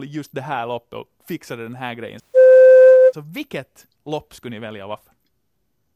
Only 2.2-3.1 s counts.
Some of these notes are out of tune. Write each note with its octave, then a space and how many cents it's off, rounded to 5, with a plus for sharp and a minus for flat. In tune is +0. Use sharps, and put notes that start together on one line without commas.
C5 -20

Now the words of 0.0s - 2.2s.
i just det här loppet och fixade den här grejen.